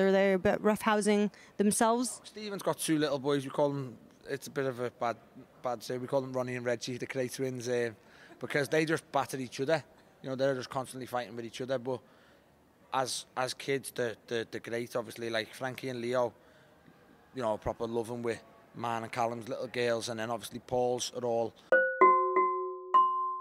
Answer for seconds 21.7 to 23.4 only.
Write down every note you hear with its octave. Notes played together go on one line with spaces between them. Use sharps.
C5
F#4
F#4
C6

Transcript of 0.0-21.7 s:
Are they a bit roughhousing themselves? Stephen's got two little boys. We call them. It's a bit of a bad, bad say. We call them Ronnie and Reggie, the Kray twins, um, because they just batter each other. You know, they're just constantly fighting with each other. But as as kids, the the they're, they're great. Obviously, like Frankie and Leo, you know, proper loving with Man and Callum's little girls, and then obviously Paul's are all